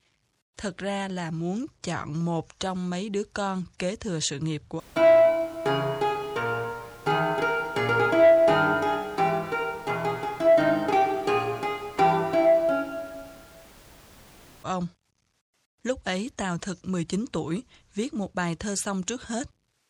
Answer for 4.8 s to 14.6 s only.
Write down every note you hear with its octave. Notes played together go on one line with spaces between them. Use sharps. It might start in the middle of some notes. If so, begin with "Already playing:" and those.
A#2 E4
E2 C#3 G#4
G#4
A#2 A#4
E2 D#3 G#4
G#4
A#4
A#2 G#4
A#4
G#4
E4
G2 D#3 G#4
G#4
G#2 E3 G4
A#4
E2 B2 G#4
G#4
G#4
E4
G#2 D#3 D#4
G#4
G4
A#2 G#4
G#4
G2 E3 G4
E4
C#4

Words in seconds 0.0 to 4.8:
Thật ra là muốn chọn một trong mấy đứa con kế thừa sự nghiệp của